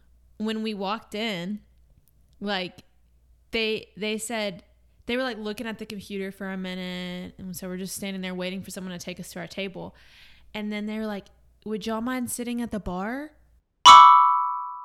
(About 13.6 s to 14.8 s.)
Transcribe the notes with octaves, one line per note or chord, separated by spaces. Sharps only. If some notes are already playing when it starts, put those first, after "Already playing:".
B5 C#6 D6 E6 C#7